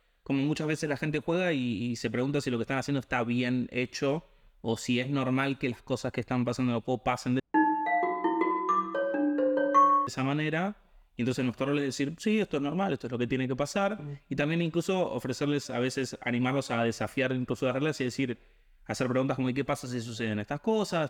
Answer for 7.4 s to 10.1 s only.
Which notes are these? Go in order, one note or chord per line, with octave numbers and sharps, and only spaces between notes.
D#4
F5
F#4
E4
F#4
D6
C#5
D4
C5
C#5
C#6